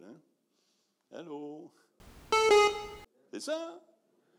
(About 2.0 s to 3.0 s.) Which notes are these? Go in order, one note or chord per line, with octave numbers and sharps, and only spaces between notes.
A4
G#4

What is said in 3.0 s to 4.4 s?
c'est ça?